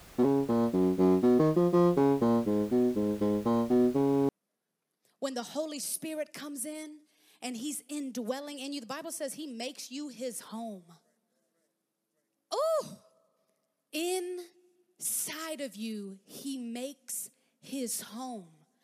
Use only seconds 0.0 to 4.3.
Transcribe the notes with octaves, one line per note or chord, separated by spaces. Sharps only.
B2
C#3
A#2
F#2
F#2
B2
D#3
F3
F3
C#3
A#2
G#2
B2
G#2
G#2
A#2
B2
C#3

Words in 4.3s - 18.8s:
When the Holy Spirit comes in and He's indwelling in you, the Bible says He makes you His home. Oh, inside of you, He makes His home.